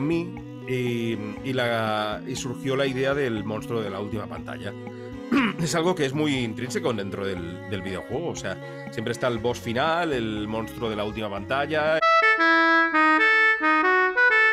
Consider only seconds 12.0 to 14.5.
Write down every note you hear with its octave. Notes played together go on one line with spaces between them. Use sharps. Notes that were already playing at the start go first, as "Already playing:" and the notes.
E5
A4
E4
D#4
A4
D#4
F#4
B4
A4